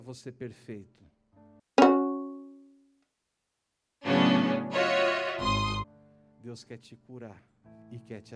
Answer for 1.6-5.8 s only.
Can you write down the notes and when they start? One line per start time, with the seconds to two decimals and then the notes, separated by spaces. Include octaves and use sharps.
1.78 C#4 F#4
4.05 A2 C#3 F#3 B3 C#4 D4
4.72 F4 F#4 C#5 D#5 E5
5.39 G#1 C6 D#6